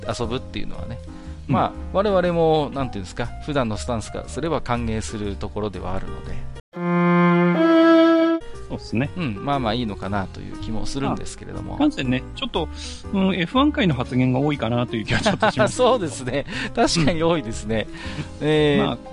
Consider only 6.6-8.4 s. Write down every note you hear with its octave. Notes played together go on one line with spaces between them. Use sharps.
F3
E4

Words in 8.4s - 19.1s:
そうですね。うん、まあまあいいのかなという気もするんですけれども。感染ね、ちょっと、うん、F1 回の発言が多いかなという気がちょっとします。そうですね。確かに多いですね。えーまあ、